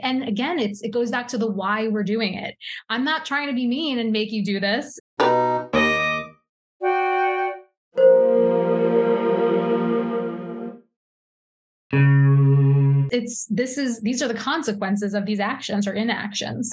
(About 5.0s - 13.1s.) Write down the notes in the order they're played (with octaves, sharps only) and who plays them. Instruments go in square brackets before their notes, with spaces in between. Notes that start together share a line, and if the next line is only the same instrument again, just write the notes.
[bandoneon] B2 D#4 [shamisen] G4 B4 D5
[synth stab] D#2 [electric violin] D#5 [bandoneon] D6
[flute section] F#4 D5 G5
[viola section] F3 G3 A#3 [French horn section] A#4 [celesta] C5
[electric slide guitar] C#3